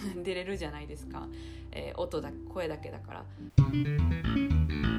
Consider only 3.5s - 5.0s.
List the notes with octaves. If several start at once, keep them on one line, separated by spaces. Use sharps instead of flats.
C3
D4
D3
E2
E3
A1
C#4
D#2
D2
A1